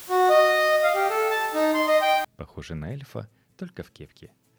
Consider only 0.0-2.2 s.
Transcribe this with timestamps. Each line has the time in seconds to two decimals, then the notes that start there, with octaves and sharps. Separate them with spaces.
0.10 F#4
0.29 D#5
0.83 F5
0.95 G4
1.10 A4
1.30 A5
1.54 D#4
1.74 C6
1.87 D#5
2.01 G5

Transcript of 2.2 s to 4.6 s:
похожая на эльфа, только в кепке.